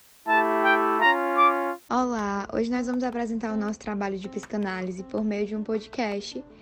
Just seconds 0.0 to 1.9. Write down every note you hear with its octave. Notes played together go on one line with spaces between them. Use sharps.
A3 E4 G4 A5
G5
C#4 F4 A#5
D6